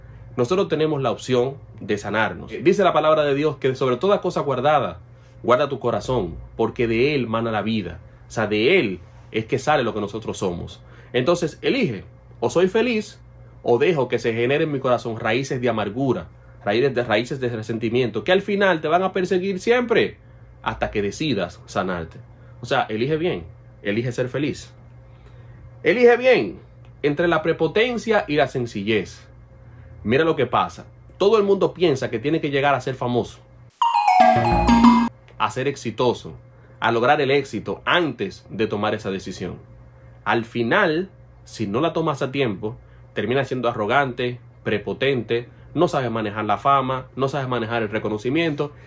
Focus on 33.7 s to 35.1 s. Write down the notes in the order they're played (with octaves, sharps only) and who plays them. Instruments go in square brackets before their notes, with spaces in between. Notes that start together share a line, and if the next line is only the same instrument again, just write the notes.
[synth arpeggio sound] A#5
G#5
F#5
A#3 E5
A#2
G#5
A#1
A#3 A#5
A#3 B5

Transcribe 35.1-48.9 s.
a ser exitoso, a lograr el éxito antes de tomar esa decisión. Al final, si no la tomas a tiempo, terminas siendo arrogante, prepotente, no sabes manejar la fama, no sabes manejar el reconocimiento